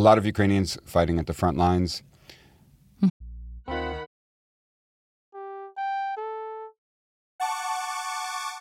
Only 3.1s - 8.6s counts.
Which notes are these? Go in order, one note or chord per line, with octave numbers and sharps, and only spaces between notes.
A#1
D2 D#3 C4 F4 F#5 B5
G4
G5
A4
F#5 A5 C#6 D6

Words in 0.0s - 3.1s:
lot of Ukrainians fighting at the front lines, mm-hmm.